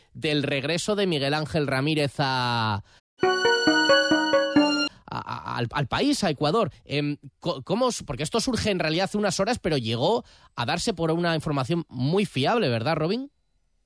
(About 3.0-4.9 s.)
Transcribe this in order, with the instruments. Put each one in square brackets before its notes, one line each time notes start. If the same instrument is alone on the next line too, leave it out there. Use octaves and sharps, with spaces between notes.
[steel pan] F#4 [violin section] F#6
[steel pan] A#4
D#4
C#5
D#4
C#5
[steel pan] D4 [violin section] F6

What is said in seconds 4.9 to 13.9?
al, al, país, a Ecuador. Eh, ¿cómo, porque esto surge en realidad hace unas horas, pero llegó a darse por una información muy fiable, ¿verdad, Robin?